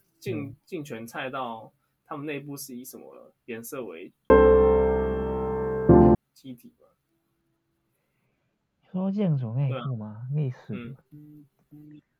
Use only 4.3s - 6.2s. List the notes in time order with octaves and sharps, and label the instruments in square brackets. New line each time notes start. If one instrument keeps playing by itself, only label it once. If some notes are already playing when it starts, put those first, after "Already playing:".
Already playing: [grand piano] C2 C3 G3 D4 [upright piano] A4 C5
[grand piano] D2 C3 F3 D4 F4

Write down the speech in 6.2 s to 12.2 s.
基底吗？说建筑内部吗？历史嗯，